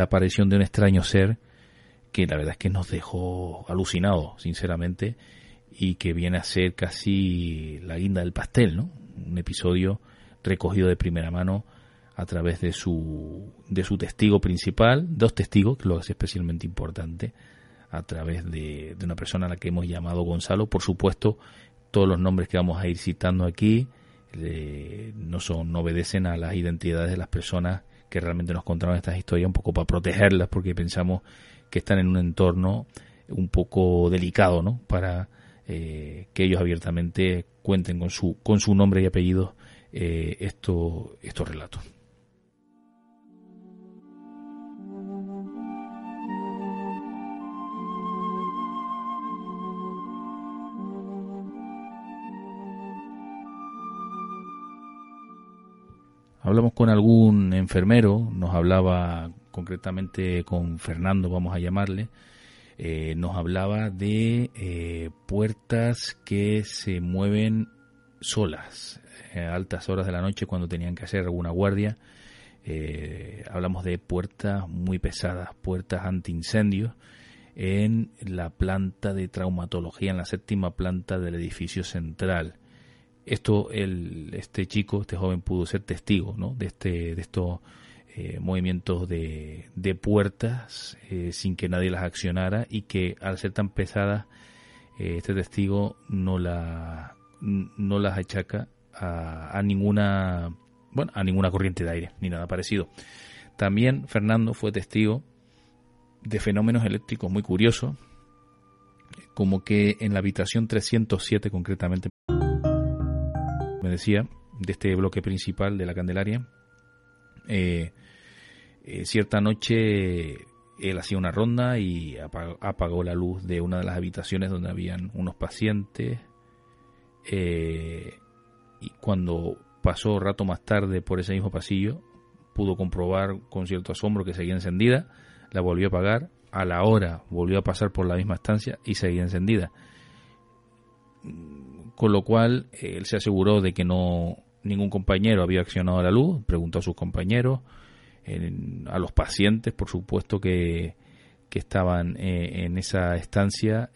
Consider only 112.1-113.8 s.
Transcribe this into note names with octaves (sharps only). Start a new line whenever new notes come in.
D2 C3 D#3 F4 F5
G4 G5
D2 C3 D#3 D#4 D#5
D2 C3 D#3
D2 C3 D#3 G5
F5
G4 G5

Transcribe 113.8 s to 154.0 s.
me decía de este bloque principal de la Candelaria eh, eh, cierta noche él hacía una ronda y apagó, la luz de una de las habitaciones donde habían unos pacientes. Eh, y cuando pasó rato más tarde por ese mismo pasillo, pudo comprobar con cierto asombro que seguía encendida, la volvió a apagar, a la hora volvió a pasar por la misma estancia y seguía encendida. Con lo cual él se aseguró de que no ningún compañero había accionado la luz, preguntó a sus compañeros, a los pacientes, por supuesto, que, que estaban eh, en esa estancia,